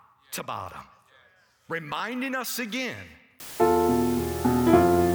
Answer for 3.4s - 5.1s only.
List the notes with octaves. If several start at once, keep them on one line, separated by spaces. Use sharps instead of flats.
E2 F4 A4
B2
E2
B2
E4
F2 F4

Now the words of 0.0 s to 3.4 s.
to bottom, reminding us again